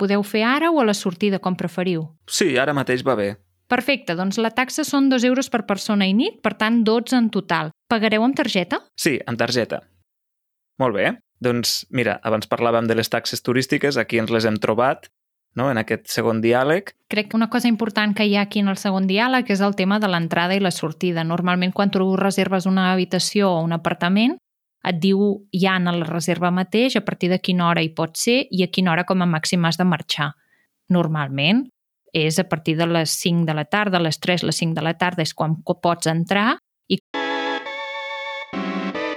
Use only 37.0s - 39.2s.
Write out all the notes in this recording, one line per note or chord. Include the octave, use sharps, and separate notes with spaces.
C#4 E4 G#4 B4 G#5 A5
C#5 A5
F#3 G3 C4 C#4 E4
D#4 A4 B4 D5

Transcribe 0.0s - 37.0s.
podeu fer ara o a la sortida, com preferiu. Sí, ara mateix va bé. Perfecte, doncs la taxa són 2 euros per persona i nit, per tant 12 en total. Pagareu amb targeta? Sí, amb targeta. Molt bé. Doncs mira, abans parlàvem de les taxes turístiques, aquí ens les hem trobat, no?, en aquest segon diàleg. Crec que una cosa important que hi ha aquí en el segon diàleg és el tema de l'entrada i la sortida. Normalment quan tu reserves una habitació o un apartament et diu ja en la reserva mateix a partir de quina hora hi pot ser i a quina hora com a màxim has de marxar. Normalment és a partir de les 5 de la tarda, les 3, les 5 de la tarda és quan pots entrar i